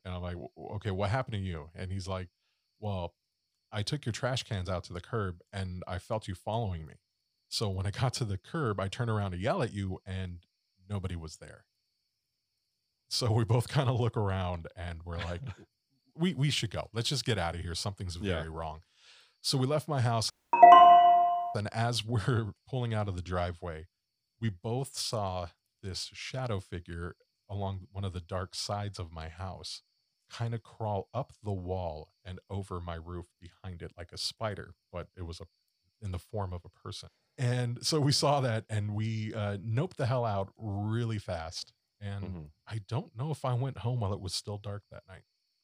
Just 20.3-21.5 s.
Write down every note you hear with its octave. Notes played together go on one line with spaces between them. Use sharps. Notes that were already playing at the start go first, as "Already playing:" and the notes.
A#5
F5
C6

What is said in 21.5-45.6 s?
And as we're pulling out of the driveway, we both saw this shadow figure along one of the dark sides of my house kind of crawl up the wall and over my roof behind it like a spider, but it was a in the form of a person. And so we saw that and we uh, noped the hell out really fast. And Mhm. I don't know if I went home while it was still dark that night.